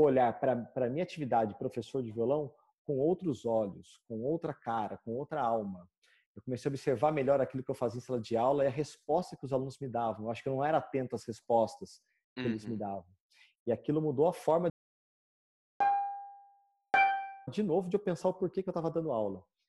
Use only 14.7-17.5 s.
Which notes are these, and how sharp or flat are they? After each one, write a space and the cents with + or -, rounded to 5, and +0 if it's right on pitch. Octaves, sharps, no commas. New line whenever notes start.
G5 +40
G5 +0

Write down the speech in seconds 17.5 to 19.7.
de novo, de eu pensar o porquê que eu estava dando aula.